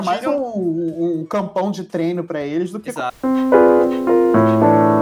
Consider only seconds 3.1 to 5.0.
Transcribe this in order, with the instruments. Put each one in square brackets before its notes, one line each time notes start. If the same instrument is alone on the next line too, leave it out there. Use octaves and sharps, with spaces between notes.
[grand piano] C4
F4 G#4 B4 D5
C4
F4 A#4
A2
E3 A3 D4